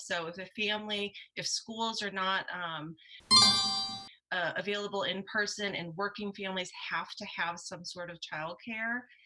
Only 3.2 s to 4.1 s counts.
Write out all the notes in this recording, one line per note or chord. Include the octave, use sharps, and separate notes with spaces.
C6
D6
G5